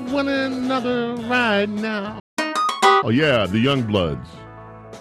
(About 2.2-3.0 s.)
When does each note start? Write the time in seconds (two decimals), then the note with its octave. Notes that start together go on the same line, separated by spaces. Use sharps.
2.38 D#4
2.55 D#6
2.69 C#6
2.82 G4 B4 C#6 D#6